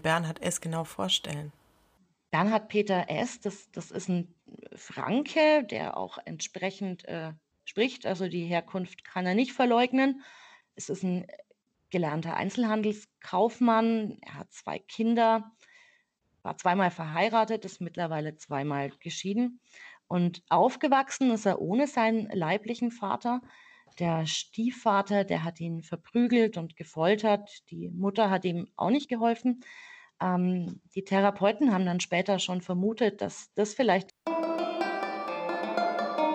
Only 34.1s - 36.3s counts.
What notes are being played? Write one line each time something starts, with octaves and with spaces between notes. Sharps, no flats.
E4
E5
F4
G4
D5
F3
F4
A3
F5
D5
D#4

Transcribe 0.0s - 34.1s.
Bernhard S. genau vorstellen? Bernhard Peter S., das, das ist ein Franke, der auch entsprechend äh, spricht. Also die Herkunft kann er nicht verleugnen. Es ist ein gelernter Einzelhandelskaufmann. Er hat zwei Kinder, war zweimal verheiratet, ist mittlerweile zweimal geschieden. Und aufgewachsen ist er ohne seinen leiblichen Vater. Der Stiefvater, der hat ihn verprügelt und gefoltert. Die Mutter hat ihm auch nicht geholfen. Ähm, die Therapeuten haben dann später schon vermutet, dass das vielleicht